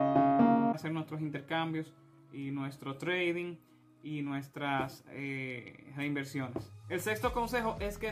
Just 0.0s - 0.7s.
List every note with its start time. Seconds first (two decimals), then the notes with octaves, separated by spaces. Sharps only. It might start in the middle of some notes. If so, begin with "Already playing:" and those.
Already playing: C#3 D#5
0.15 C#3
0.39 A#3